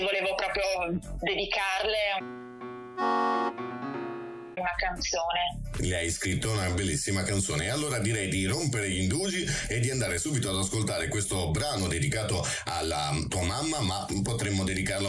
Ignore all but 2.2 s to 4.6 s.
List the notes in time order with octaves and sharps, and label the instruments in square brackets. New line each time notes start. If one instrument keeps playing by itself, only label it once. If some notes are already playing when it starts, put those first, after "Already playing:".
Already playing: [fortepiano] B2
B2
[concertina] A#3 C#4 F#4
[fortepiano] A#2
A#2
B2
B2
C#3
A#2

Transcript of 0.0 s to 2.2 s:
volevo proprio dedicarle